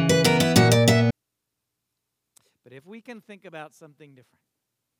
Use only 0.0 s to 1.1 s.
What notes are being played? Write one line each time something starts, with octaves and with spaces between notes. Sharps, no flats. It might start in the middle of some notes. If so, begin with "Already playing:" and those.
Already playing: C#3 E3
B4
B3 A#4
E4
A#2 F#4
D5
B3 E5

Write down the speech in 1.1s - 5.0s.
But if we can think about something different,